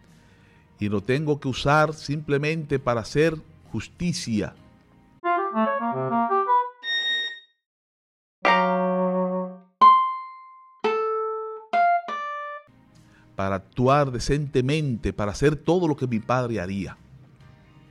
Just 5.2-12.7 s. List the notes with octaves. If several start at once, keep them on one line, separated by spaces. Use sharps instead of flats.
F4
G4
A3
C#5
A#3
C3
A#3
G4
B4
A#6
F#3 G4 F5 A#5
C6
A4
F5
D5